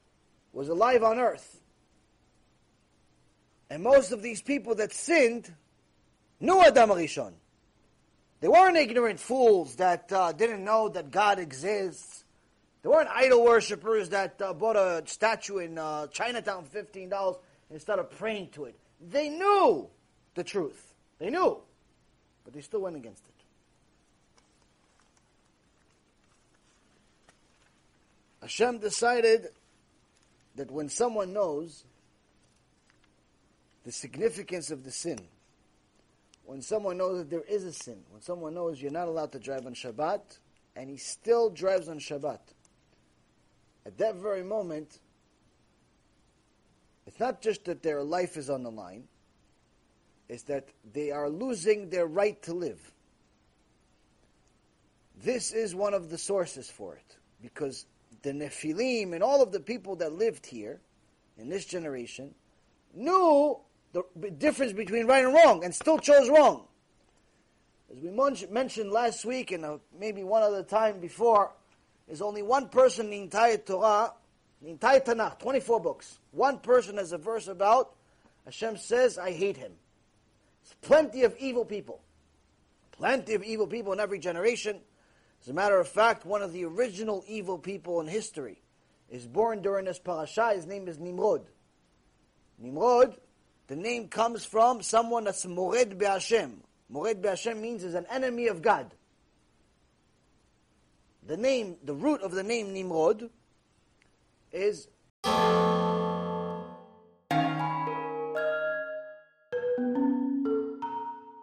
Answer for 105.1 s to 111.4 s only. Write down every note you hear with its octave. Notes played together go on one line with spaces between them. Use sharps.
F2 A3 B3 G4
D#3 C#4 F5
G#5 B5
A#4
D#5 F6 G#6
B4
B3
C#4
A4
A#5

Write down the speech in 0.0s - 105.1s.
was alive on earth. And most of these people that sinned knew Adam Arishon. They weren't ignorant fools that uh, didn't know that God exists. They weren't idol worshippers that uh, bought a statue in uh, Chinatown for $15 and started praying to it. They knew the truth. They knew. But they still went against it. Hashem decided that when someone knows the significance of the sin, when someone knows that there is a sin, when someone knows you're not allowed to drive on Shabbat, and he still drives on Shabbat, at that very moment, it's not just that their life is on the line, it's that they are losing their right to live. This is one of the sources for it, because the Nephilim and all of the people that lived here in this generation knew the difference between right and wrong and still chose wrong. As we mentioned last week and uh, maybe one other time before, there's only one person in the entire Torah, the entire Tanakh, 24 books. One person has a verse about Hashem says, I hate him. There's plenty of evil people. Plenty of evil people in every generation. As a matter of fact, one of the original evil people in history is born during this parasha. His name is Nimrod. Nimrod The name comes from someone that's Mored Be'Hashem. Mored Be'Hashem means is an enemy of God. The name, the root of the name Nimrod is